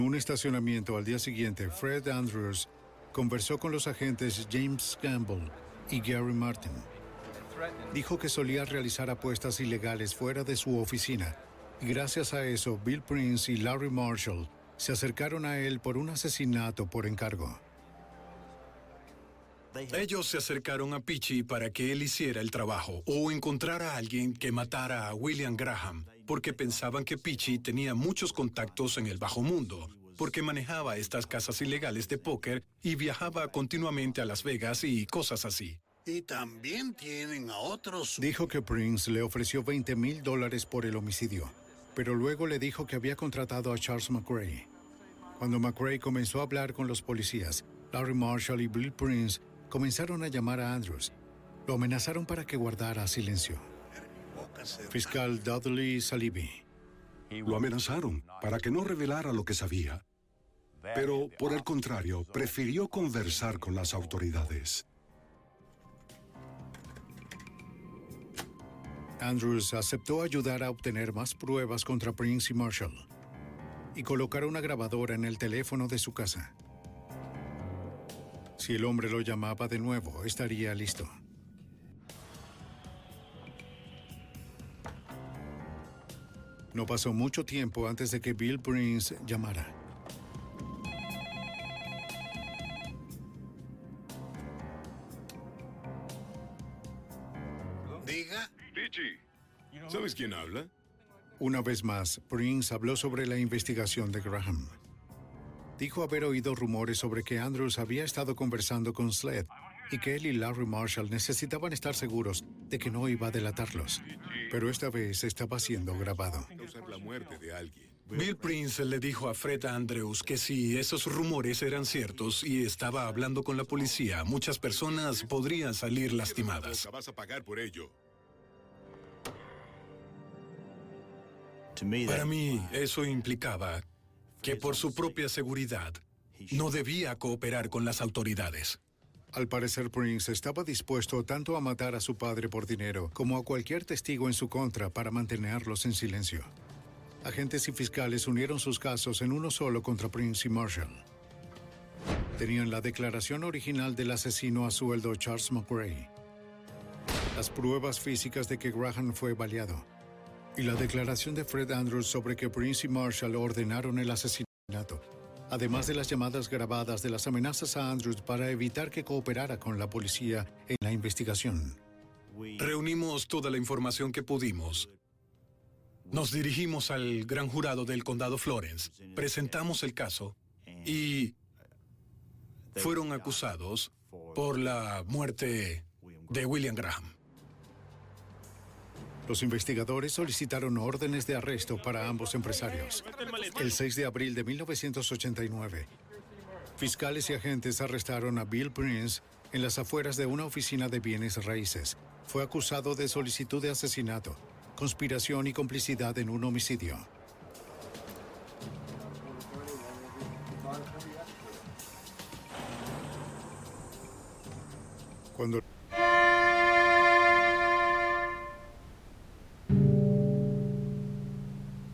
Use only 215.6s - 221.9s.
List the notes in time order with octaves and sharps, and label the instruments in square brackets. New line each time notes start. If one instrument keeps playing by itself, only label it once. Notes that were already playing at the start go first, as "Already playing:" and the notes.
[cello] F4 D5
[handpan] A#2 C#3 G3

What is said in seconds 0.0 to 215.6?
un estacionamiento al día siguiente, Fred Andrews conversó con los agentes James Campbell y Gary Martin. Dijo que solía realizar apuestas ilegales fuera de su oficina y gracias a eso Bill Prince y Larry Marshall se acercaron a él por un asesinato por encargo. Ellos se acercaron a Pichi para que él hiciera el trabajo o encontrara a alguien que matara a William Graham, porque pensaban que Pichi tenía muchos contactos en el bajo mundo, porque manejaba estas casas ilegales de póker y viajaba continuamente a Las Vegas y cosas así. Y también tienen a otros... Dijo que Prince le ofreció 20 mil dólares por el homicidio, pero luego le dijo que había contratado a Charles McRae. Cuando McRae comenzó a hablar con los policías, Larry Marshall y Bill Prince comenzaron a llamar a Andrews. Lo amenazaron para que guardara silencio. Fiscal Dudley Salibi. Lo amenazaron para que no revelara lo que sabía. Pero, por el contrario, prefirió conversar con las autoridades. Andrews aceptó ayudar a obtener más pruebas contra Prince y Marshall y colocar una grabadora en el teléfono de su casa. Si el hombre lo llamaba de nuevo, estaría listo. No pasó mucho tiempo antes de que Bill Prince llamara. Diga. Pichi, ¿sabes quién habla? Una vez más, Prince habló sobre la investigación de Graham. Dijo haber oído rumores sobre que Andrews había estado conversando con Sled y que él y Larry Marshall necesitaban estar seguros de que no iba a delatarlos. Pero esta vez estaba siendo grabado. la muerte de alguien. Bill Prince le dijo a Fred Andrews que si esos rumores eran ciertos y estaba hablando con la policía, muchas personas podrían salir lastimadas. Vas a pagar por ello. Para mí, eso implicaba que por su propia seguridad no debía cooperar con las autoridades. Al parecer, Prince estaba dispuesto tanto a matar a su padre por dinero como a cualquier testigo en su contra para mantenerlos en silencio. Agentes y fiscales unieron sus casos en uno solo contra Prince y Marshall. Tenían la declaración original del asesino a sueldo Charles McRae, las pruebas físicas de que Graham fue baleado y la declaración de Fred Andrews sobre que Prince y Marshall ordenaron el asesinato, además de las llamadas grabadas de las amenazas a Andrews para evitar que cooperara con la policía en la investigación. Reunimos toda la información que pudimos. Nos dirigimos al gran jurado del condado Florence, presentamos el caso y fueron acusados por la muerte de William Graham. Los investigadores solicitaron órdenes de arresto para ambos empresarios. El 6 de abril de 1989, fiscales y agentes arrestaron a Bill Prince en las afueras de una oficina de bienes raíces. Fue acusado de solicitud de asesinato, conspiración y complicidad en un homicidio. Cuando